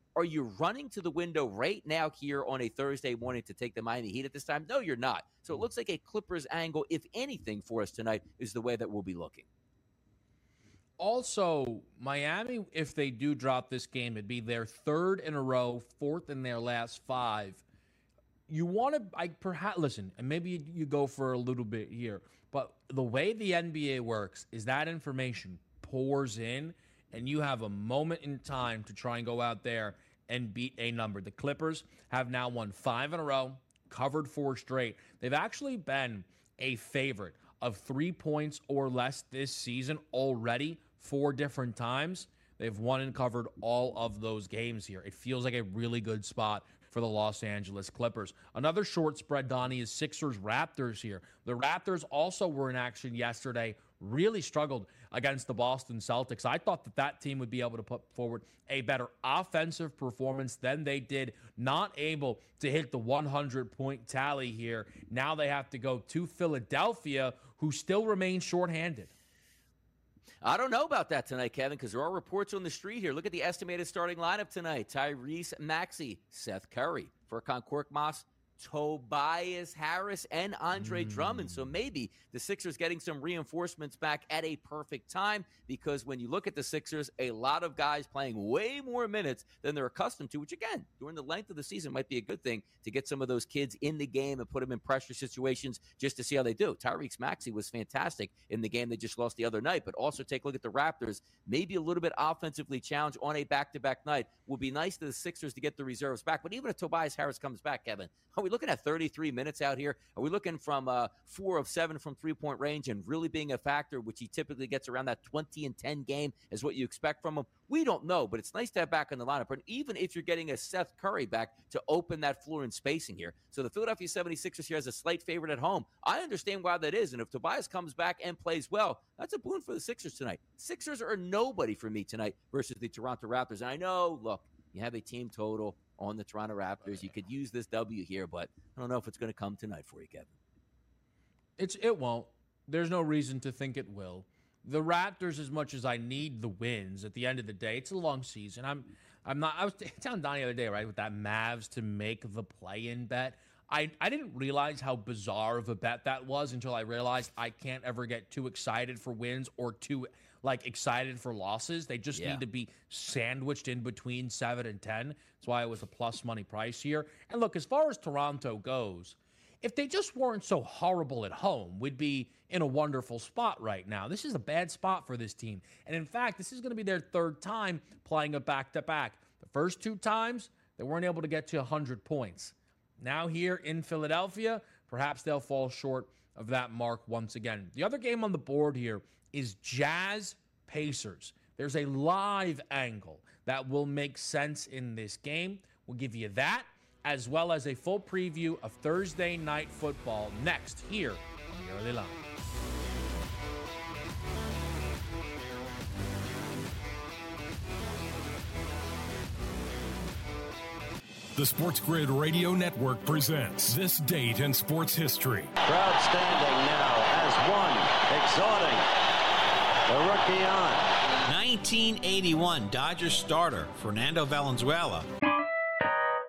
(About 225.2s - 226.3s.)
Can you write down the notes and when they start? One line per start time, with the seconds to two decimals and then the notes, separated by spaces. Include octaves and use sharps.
225.22 D4 G#5 B5 C6 D6
225.39 E5
225.81 B4 C#5 D#5 G5 A#5